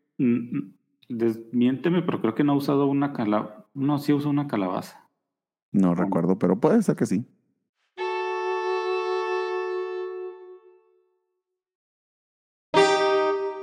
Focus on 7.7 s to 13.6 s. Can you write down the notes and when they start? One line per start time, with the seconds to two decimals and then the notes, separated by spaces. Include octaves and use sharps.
7.98 F#4 A4
12.74 D#4 G4